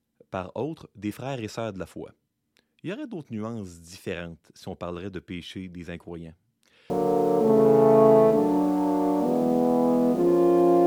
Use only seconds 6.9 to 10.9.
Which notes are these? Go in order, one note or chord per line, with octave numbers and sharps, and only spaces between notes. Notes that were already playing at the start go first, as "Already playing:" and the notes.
Already playing: D3 F#3 A#3
C#3 E3 A3
F#3 A#3 D4
E3 G#3 B3
F3 A#3 C#4 F4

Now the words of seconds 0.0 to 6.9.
par autres des frères et sœurs de la foi. Il y aurait d'autres nuances différentes si on parlerait de péché des incroyants.